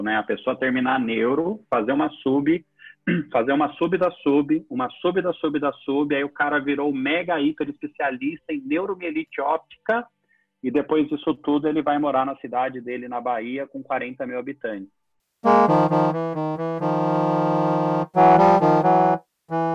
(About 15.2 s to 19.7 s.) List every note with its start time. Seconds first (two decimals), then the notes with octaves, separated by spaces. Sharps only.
15.45 G#3 A#3
15.68 D#3 F3
15.90 D#3 F3
16.13 E3
16.35 D#3
16.58 E3
16.81 D#3 F3
18.16 E3 F#3
18.38 F3 G3
18.60 D#3 F3
18.83 E3 F#3
19.51 E3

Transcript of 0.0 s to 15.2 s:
né? A pessoa terminar neuro, fazer uma sub fazer uma sub da sub, uma sub da sub da sub, aí o cara virou mega hiper especialista em neuromielite óptica, e depois disso tudo ele vai morar na cidade dele, na Bahia, com 40 mil habitantes.